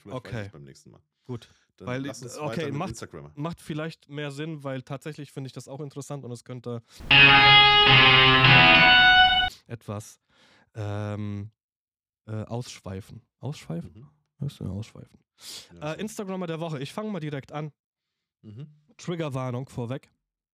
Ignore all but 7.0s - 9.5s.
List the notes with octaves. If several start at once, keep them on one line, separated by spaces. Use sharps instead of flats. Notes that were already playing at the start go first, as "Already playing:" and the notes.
C#3
G#4
C3
E3 B3
F#5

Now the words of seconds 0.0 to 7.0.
Vielleicht weiß Okay. ich es beim nächsten Mal. Gut. Dann Weil- lass uns okay, macht-. Macht vielleicht mehr Sinn, weil tatsächlich finde ich das auch interessant und es könnte